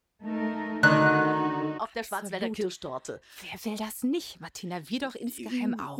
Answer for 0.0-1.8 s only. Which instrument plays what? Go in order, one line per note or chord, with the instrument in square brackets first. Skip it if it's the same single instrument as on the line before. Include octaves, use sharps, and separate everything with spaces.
[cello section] A3 D#4 A#4
[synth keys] D3 [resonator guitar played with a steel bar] D#3 [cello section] D#4 F#4 [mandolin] F#6